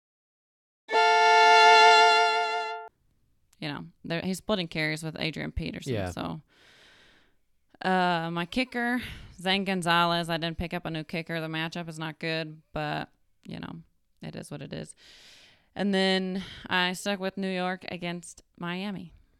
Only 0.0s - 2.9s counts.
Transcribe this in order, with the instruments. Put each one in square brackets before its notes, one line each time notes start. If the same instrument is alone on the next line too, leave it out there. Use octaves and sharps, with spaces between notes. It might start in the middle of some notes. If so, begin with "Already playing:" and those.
[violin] A4 F5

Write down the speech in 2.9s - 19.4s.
you know, he's splitting carries with Adrian Peterson. Yeah. So, uh, my kicker, Zane Gonzalez. I didn't pick up a new kicker. The matchup is not good, but you know, it is what it is. And then I stuck with New York against Miami